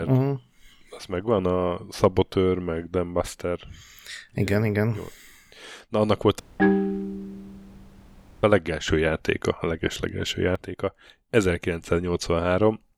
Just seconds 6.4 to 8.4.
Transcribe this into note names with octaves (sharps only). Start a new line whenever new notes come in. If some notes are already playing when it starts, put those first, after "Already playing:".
G3 D#4 G4 G#6